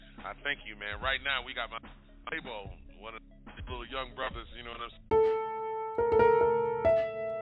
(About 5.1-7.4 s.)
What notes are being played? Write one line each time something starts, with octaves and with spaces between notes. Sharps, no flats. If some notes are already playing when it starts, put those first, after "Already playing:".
A4
A#4
A4
A#4
A#4
E5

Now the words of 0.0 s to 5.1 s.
I thank you, man. Right now, we got my label, one of the little young brothers, you know what I'm